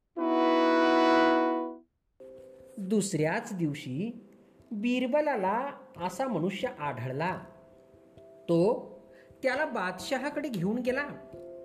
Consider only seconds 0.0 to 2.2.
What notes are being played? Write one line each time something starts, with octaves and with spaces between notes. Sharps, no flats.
B3 D#4 E4 F#4 B4